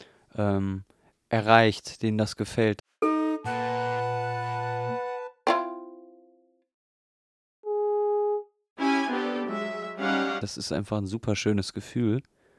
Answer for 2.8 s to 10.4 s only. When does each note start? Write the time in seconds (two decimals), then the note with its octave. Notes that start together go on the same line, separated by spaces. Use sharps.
3.02 D#4 A4
3.45 A#2 B4 F#5 A5
5.47 C4 E4 F4
7.66 G#4
8.79 C#4 E4 G4 G#5
9.09 B3 C4 D4 G4 A4
9.47 F#3 G#3 E5
9.99 G3 C#4 D#4 G4 F5 F#5